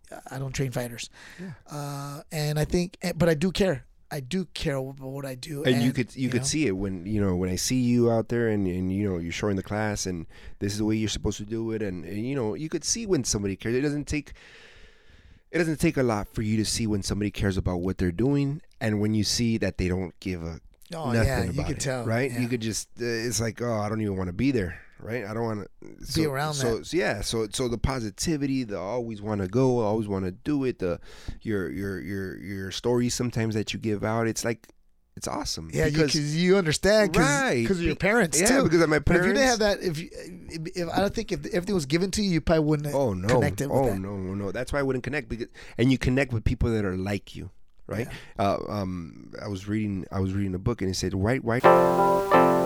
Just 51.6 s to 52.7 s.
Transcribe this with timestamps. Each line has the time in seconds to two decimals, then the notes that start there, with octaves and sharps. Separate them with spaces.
51.63 C3 F3 G3 C4 A4 D5
51.98 G3
52.31 C3 F3 C4 A4 D5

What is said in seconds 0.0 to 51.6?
i don't train fighters Yeah. uh, and I think, eh, but I do care. I do care about what I do. and, you could you, could know, see it when you know when I see you out there and, and you know you're showing the class and this is the way you're supposed to do it and, and you know you could see when somebody cares. It doesn't take it doesn't take a lot for you to see when somebody cares about what they're doing and when you see that they don't give a Oh, yeah, you could it, tell, right? yeah. You could just uh, it's like oh I don't even want to be there, right? I don't want to so, around so, that. So yeah, so so the positivity, the always want to go, always want to do it, the your your your your stories sometimes that you give out, it's like it's awesome. Yeah, because because you, understand, cause, Right. 'cause of your parents yeah, too. because of my But if you didn't have that, if, you, if, if I don't think if everything was given to you, you probably wouldn't Oh no! connected oh that. no! No! That's why I wouldn't connect because and you connect with people that are like you, right? Uh, um, I was reading I was reading a book and it said why why